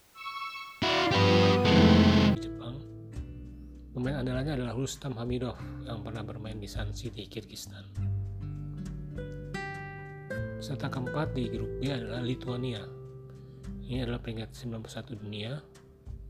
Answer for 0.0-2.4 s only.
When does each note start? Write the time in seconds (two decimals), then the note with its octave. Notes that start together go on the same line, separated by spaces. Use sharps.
0.13 C#6 E6
0.83 E4 F#4 D5 F5 C6
1.11 G2 F3 B3 G4 B4 D#6
1.65 F2 C3 D#3 G#3 A3 E4 A4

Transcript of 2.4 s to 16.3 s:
di Jepang. Pemain andalannya adalah Rustam Hamidov yang pernah bermain di Sun City, Kyrgyzstan. Serta keempat di grup B adalah Lithuania. Ini adalah peringkat 91 dunia.